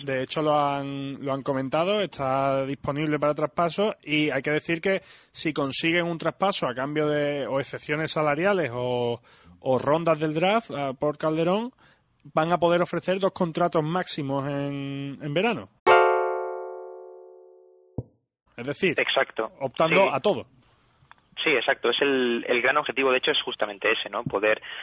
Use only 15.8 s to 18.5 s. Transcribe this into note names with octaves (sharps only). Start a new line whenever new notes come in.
F#4 A4 C5 D5 D#5 F5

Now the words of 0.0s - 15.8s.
De hecho, lo han, lo han comentado, está disponible para traspaso y hay que decir que si consiguen un traspaso a cambio de o excepciones salariales o, o rondas del draft ah, por Calderón, van a poder ofrecer dos contratos máximos en, en verano.